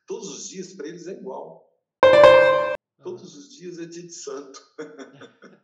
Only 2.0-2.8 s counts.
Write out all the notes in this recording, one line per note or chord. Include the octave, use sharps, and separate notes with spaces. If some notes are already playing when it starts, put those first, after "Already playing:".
C5
D5
C5